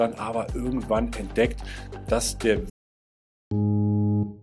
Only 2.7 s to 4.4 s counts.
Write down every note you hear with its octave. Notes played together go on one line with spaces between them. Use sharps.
G#2